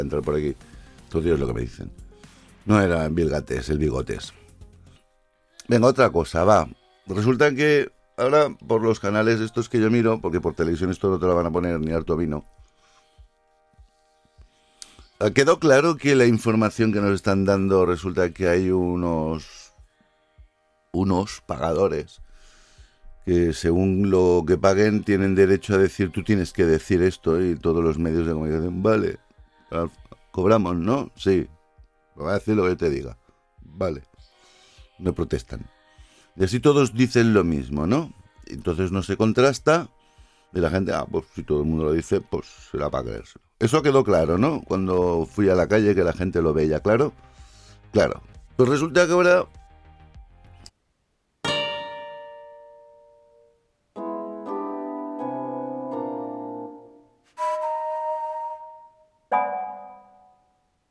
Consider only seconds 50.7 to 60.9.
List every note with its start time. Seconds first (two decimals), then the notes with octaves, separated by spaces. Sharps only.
51.45 A#4 D5
53.96 G#3 B3 E4
54.46 B3 D4 G4
55.19 C3 B3 G#5
55.91 A#2 A#3 D4 A#5
57.39 D#5 B5
57.62 A#5
59.32 C5 D5 F#5 G#5 B5 D#6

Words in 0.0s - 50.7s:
a entrar por aquí. Todo Dios lo que me dicen. No era Vilgates, el Bigotes. Venga, otra cosa, va. Resulta que ahora por los canales estos que yo miro, porque por televisión esto no te lo van a poner ni harto vino. Quedó claro que la información que nos están dando resulta que hay unos unos pagadores que según lo que paguen tienen derecho a decir tú tienes que decir esto y todos los medios de comunicación, vale, cobramos, ¿no? Sí, voy a decir lo que te diga, vale, no protestan. Y así todos dicen lo mismo, ¿no? Entonces no se contrasta y la gente, ah, pues si todo el mundo lo dice, pues será para creérselo. Eso quedó claro, ¿no? Cuando fui a la calle que la gente lo veía claro. Claro. Pues resulta que ahora